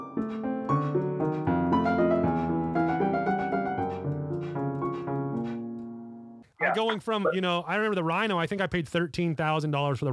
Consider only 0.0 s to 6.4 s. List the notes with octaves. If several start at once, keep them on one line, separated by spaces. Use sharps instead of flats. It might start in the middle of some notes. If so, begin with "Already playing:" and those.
Already playing: D6
A3
C4
D3 C#6
F#3
D#3
F2
A3 B5
F5
F3 D#5
E5
E2
E3
E3 F5
F#5
G3 G5
F5
G3 F#5
F#5
G3 F5
F#5
F#2 G5
D3
F3
C#3
F3 C#6
C#3
A#2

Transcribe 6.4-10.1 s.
Yeah. going from, you know, I remember the Rhino, I think I paid $13,000 for the